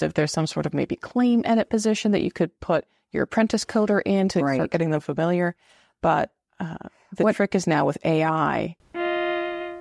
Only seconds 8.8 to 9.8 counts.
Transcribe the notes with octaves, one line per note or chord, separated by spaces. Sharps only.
F4 D#5